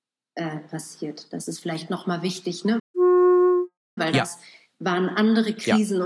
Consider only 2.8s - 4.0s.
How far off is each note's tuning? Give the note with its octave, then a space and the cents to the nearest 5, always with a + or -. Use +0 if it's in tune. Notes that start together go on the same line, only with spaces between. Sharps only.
F#4 -45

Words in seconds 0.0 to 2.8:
äh, passiert. Das ist vielleicht nochmal wichtig, ne?